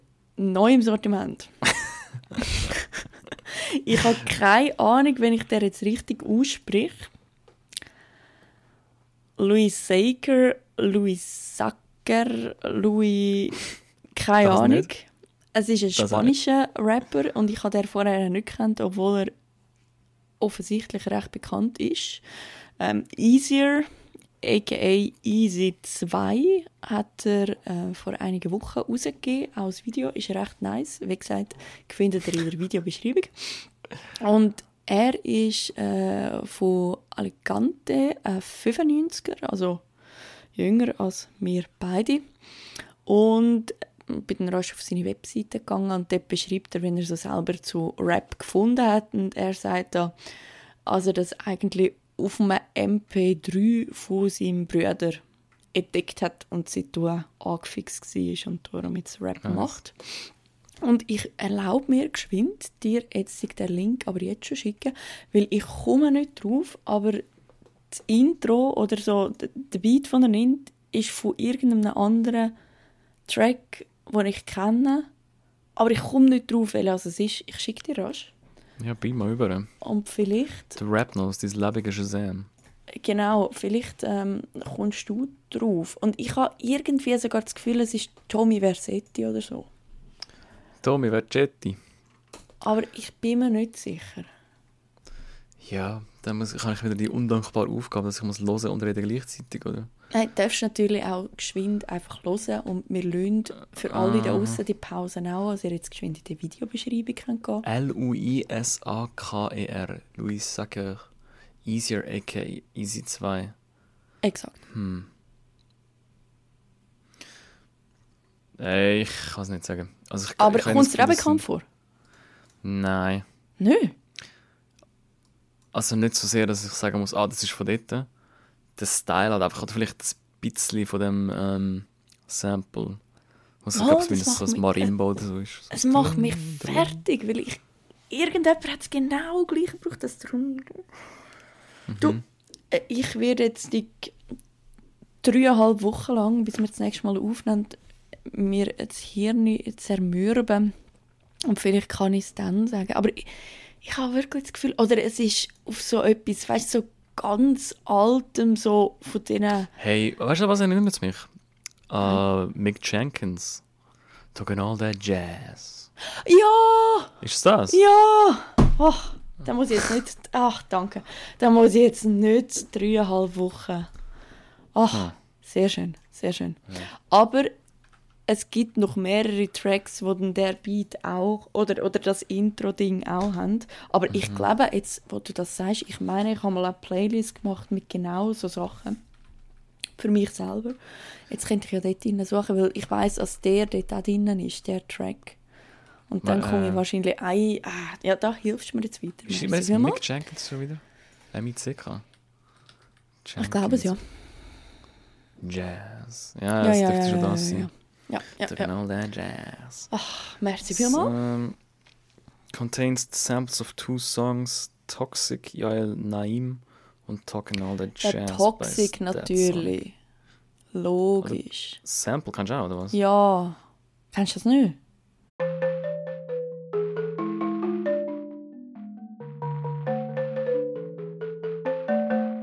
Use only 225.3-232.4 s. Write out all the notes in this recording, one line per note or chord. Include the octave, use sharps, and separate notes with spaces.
E3 C5
E3 C5
E3 D5
E3 C5
E3 B4
E3
E3 G#4
E3 A4
G#3 E4
G#3 E4
G#3 F4
D4 D5
D4
D4
B3
G#3
A3
D3
D3
D3
A3 C5
D3
C5
A3
C5
B4
D4
E3 A4
E3 G#4
E3 A4
E3 A4
C4 C5
A3 D5
A3 C5